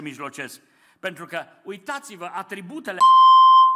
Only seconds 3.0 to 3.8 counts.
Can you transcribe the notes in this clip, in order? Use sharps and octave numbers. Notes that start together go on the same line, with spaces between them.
C6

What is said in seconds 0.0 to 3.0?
mijlocesc. Pentru că, uitați-vă, atributele